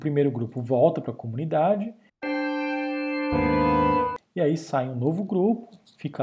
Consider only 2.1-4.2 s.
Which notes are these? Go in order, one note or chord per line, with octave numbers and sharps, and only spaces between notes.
D4 C5 G5
D#2 G#2 A#3 B3 B4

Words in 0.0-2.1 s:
primeiro grupo volta para a comunidade